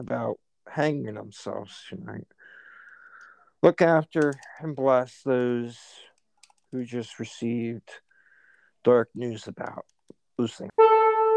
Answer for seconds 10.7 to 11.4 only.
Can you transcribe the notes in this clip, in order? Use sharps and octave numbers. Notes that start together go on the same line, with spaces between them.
A4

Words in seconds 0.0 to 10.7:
about hanging themselves tonight. Look after and bless those who just received dark news about losing